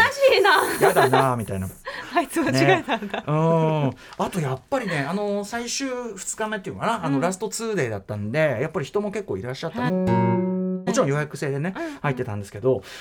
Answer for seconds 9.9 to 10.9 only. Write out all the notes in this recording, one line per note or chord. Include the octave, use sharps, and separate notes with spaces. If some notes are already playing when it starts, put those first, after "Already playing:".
Already playing: F#3
A#2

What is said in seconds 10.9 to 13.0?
もちろん予約制でね、うんうん。入ってたんですけど